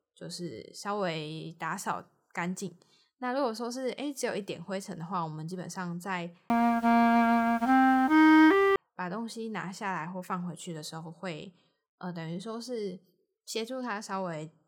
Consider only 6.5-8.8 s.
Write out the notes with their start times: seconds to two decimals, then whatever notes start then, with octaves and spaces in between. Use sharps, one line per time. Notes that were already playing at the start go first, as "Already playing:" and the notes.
Already playing: A#3
6.82 A#3
7.60 A#3
7.66 C4
8.08 D#4
8.50 G4